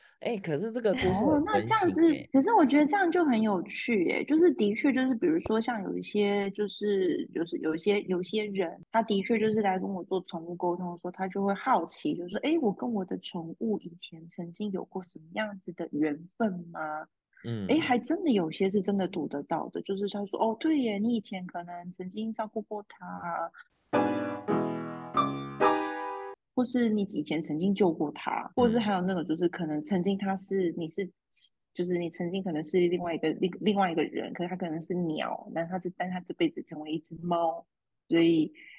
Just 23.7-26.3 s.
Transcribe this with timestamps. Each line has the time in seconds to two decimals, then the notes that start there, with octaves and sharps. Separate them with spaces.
23.93 G#2 B2 D4 B4 D5 G#5
24.48 B2 E3 G#3
25.14 C#2 D6
25.60 D#4 G4 B4 G#5 A#5 D6